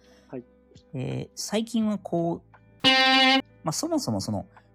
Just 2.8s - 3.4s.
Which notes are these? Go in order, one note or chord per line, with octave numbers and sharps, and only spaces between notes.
C4